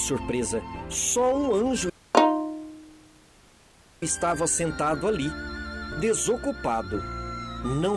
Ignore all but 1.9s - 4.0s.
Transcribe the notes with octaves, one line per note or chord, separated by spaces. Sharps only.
D#4 F4